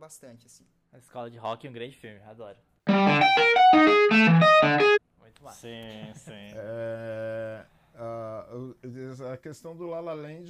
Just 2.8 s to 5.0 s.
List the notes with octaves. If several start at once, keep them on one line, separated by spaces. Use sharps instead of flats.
G3
D3
G5
A#4
F#5
D#4
G#4
A3
E3
D#5
D3
G#4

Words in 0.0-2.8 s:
bastante, assim. A Escola de Rock é um grande filme, adoro.